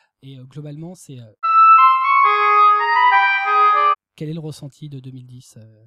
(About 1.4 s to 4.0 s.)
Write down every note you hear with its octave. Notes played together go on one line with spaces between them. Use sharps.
E6
C6
C#6
G#4
A#5
B5
G5
G#4
D5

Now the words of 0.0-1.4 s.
et globalement c'est